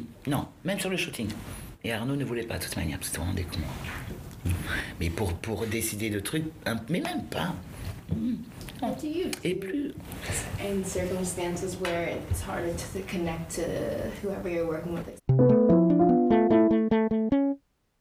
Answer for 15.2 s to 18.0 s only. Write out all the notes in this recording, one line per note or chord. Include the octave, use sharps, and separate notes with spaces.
C3
B3
A3
F3 E4
D4
F4
B3
A3 F4
A3 E4
A3
A3
A3
C#4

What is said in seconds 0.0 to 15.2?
non, même sur le shooting. Et Arnaud ne voulait pas de toute manière, parce que c'était vraiment des cons. Mais pour pour décider de trucs, mais même pas. You Et plus. in circumstances where it's harder to connect to whoever you're working with?